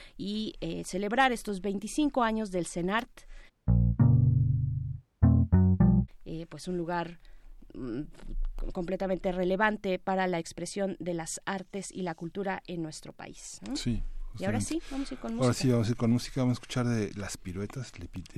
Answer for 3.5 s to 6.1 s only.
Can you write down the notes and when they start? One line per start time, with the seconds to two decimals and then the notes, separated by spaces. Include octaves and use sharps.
3.68 A#1
4.00 F1 A#2 C#3 A#3
5.23 F2 B2 A3 C4
5.53 F#2 F#3
5.80 B1 F3 G3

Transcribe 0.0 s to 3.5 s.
y celebrar estos 25 años del CENART,